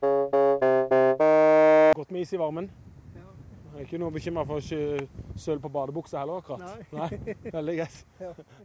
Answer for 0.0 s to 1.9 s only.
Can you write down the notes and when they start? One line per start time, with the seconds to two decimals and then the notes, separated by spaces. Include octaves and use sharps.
0.03 C#3
0.32 C#3
0.61 C3
0.91 C3
1.20 D#3